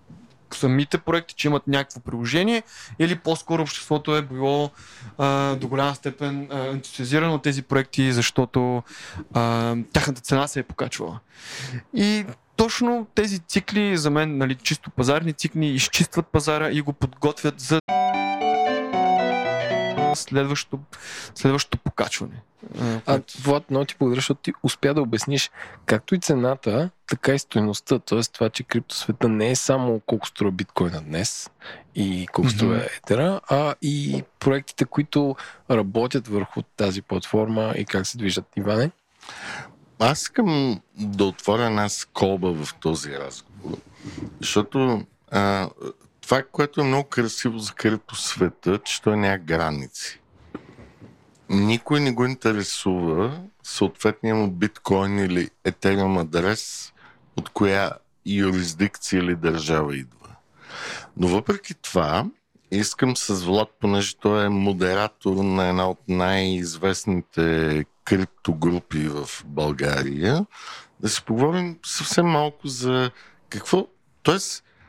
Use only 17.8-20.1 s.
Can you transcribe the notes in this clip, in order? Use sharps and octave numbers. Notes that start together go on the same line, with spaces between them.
G3 F#5
D4 G5
A3 F#5
F#5
C4 D5
F#3 F#5
F#5
B3 E5
G5
B2 E5
D5
F#3 E5
D3 F#5